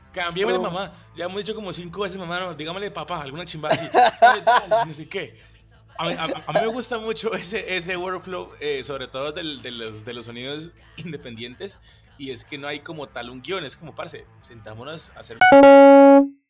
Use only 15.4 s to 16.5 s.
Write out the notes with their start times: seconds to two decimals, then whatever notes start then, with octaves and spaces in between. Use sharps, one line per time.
15.41 F#5
15.52 C#4
15.63 C#4